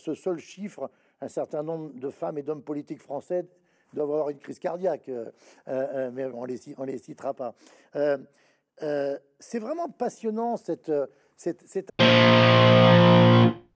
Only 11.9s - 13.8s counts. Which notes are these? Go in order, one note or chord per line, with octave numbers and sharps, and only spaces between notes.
A#2 F3